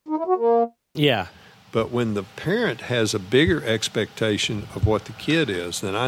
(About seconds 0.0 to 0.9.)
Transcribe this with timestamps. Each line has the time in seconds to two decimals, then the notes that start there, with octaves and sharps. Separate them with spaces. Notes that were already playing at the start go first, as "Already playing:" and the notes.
0.08 D#4
0.18 E4
0.27 F#4
0.36 A#3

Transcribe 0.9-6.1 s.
Yeah, But when the parent has a bigger expectation of what the kid is, then I